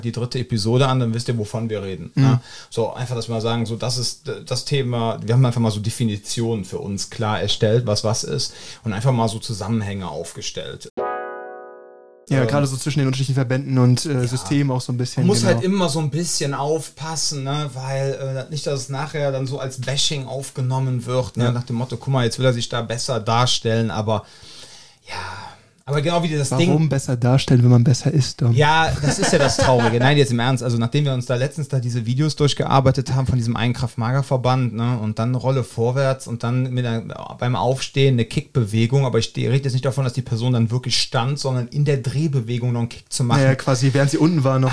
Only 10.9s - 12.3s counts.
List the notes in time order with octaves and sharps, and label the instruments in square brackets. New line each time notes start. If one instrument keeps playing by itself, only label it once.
[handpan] F#4 G#4 B4 C#5 D#5